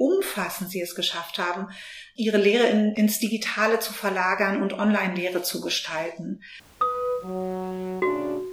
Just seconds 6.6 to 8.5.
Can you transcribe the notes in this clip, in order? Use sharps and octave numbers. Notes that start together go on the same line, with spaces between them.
B4 D#6
F#3
A2 C#3 D4 F#4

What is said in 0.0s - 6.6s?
umfassend Sie es geschafft haben, Ihre Lehre in, ins Digitale zu verlagern und Online-Lehre zu gestalten.